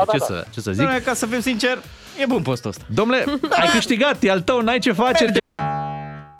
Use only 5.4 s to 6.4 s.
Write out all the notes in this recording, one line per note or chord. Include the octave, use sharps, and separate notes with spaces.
D2